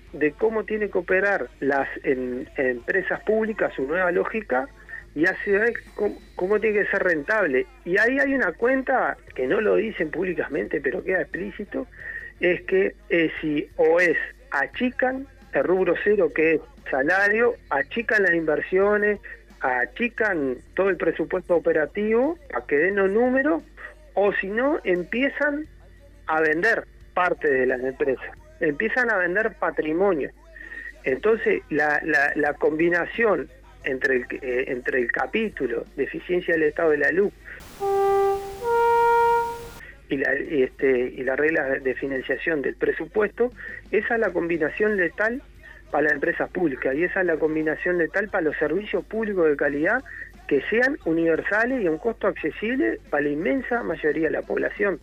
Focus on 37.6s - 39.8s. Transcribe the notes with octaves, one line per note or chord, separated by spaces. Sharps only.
G4
A#4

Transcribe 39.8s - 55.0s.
y la, este, y la regla de financiación del presupuesto, esa es la combinación letal para las empresas públicas y esa es la combinación letal para los servicios públicos de calidad que sean universales y a un costo accesible para la inmensa mayoría de la población.